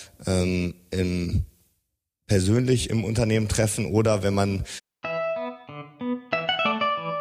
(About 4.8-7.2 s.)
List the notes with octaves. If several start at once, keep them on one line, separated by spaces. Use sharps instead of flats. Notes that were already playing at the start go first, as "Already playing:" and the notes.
E3 E5
B3
D3
B3
E3 E5
F#5
E5
A3 D5
D5
E3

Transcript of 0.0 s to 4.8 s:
ähm, im persönlich im Unternehmen treffen oder wenn man